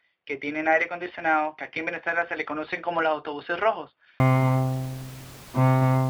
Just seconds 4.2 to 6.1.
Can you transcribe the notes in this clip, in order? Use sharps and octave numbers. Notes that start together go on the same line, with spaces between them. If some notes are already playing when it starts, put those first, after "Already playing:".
Already playing: C3
C3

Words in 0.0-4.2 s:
que tienen aire acondicionado, que aquí en Venezuela se le conocen como los autobuses rojos.